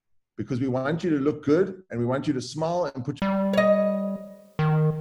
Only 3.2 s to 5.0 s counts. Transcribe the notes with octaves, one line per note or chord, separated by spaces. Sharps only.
G3
C#5 D#5
D#3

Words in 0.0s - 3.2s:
because we want you to look good and we want you to smile and put